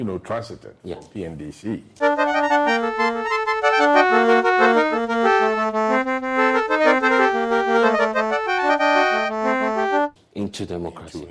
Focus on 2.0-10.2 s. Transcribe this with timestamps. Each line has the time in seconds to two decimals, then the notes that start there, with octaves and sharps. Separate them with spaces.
2.01 D4 A#4 D5
2.17 D4 C5 D#5
2.27 F#5
2.34 D4 D#5 G5
2.42 A#5
2.50 D4 F#5 A5
2.66 A#3 G5 A#5
2.82 A4
2.99 A#3 A5 C6
3.15 A4
3.25 A#5
3.31 A4 A5 C6
3.46 A4 A5 C6
3.63 A4 D5 F#5
3.72 G5
3.79 D4 F#5 A5
3.95 F#4 D#5 G5
4.11 A#3 A4
4.28 F#4 A#4
4.44 F#4 A#4
4.60 A#3 A4 C5
4.76 D#4 A#4
4.92 A#3 A4
5.08 A#3 A#4
5.24 G4 A4
5.41 A3
5.56 A3
5.73 A3
5.89 C4
6.05 C4
6.21 C4
6.38 A4
6.54 A4 A#4
6.70 D#4 A4 C5
6.80 D#5
6.86 C4 A#4 D5
7.02 C4 A4 C5
7.11 A#4
7.18 G4 A4
7.34 A#3
7.51 G4 A#4
7.67 A#3
7.74 A#4
7.83 A3 A4 C5
7.93 D#5
7.99 A3 A#4 D5
8.15 A3 C5 D#5
8.31 A4 D5 F#5
8.47 F#4 G5
8.58 A5
8.63 D4
8.69 D#5 G5
8.79 D4 D#5 G5
8.95 F#4
9.12 A3
9.28 A3
9.44 C4
9.60 A3
9.77 G4
9.92 D4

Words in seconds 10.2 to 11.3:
into democracy. Into,